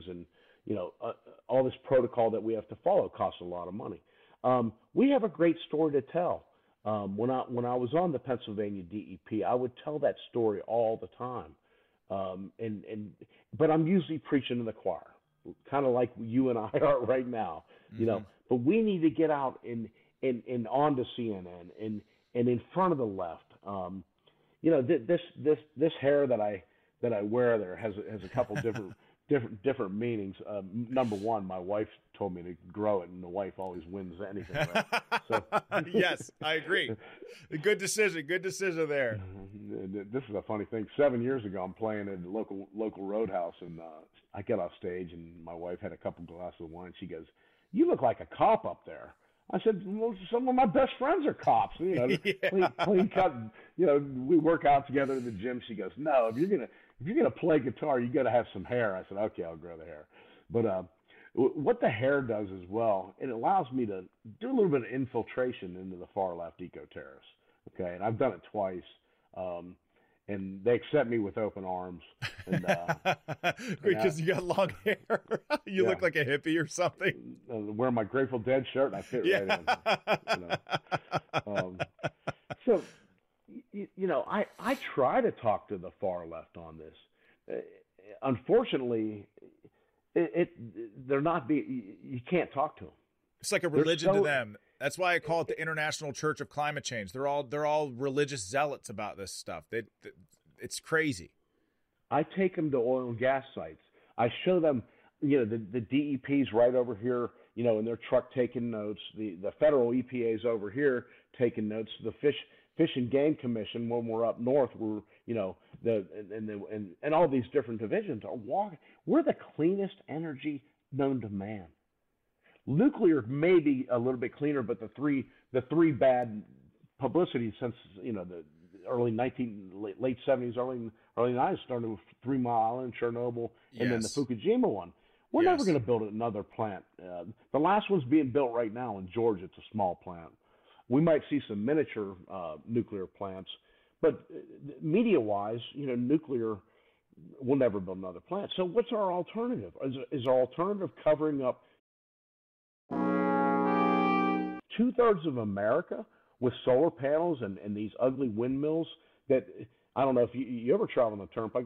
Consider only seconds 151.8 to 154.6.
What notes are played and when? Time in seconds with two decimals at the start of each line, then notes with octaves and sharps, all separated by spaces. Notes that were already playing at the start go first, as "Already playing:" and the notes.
152.91 B1 C#3
153.66 G4